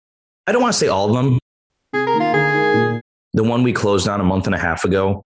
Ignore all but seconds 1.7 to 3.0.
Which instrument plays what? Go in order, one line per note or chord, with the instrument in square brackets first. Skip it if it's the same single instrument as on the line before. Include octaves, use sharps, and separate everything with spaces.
[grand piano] C3 [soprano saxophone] G#4
[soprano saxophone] A#4
[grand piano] D#3 A#3 D#4
[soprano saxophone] F4
[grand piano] D3 [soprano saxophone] G#4
[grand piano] G#3 D#4 A#4
A#2